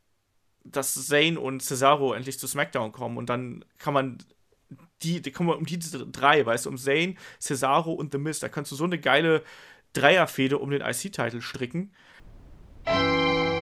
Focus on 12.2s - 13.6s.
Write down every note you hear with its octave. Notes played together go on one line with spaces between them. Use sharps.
F#2 E3 E5 G5 C6